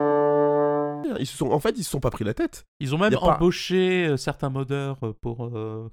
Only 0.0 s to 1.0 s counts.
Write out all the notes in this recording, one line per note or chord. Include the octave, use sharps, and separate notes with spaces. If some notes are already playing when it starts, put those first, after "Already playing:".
Already playing: D3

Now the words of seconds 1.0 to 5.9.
hein. Ils se sont, en fait, ils se sont pas pris la tête. Ils ont même pas- embauché certains modeurs pour.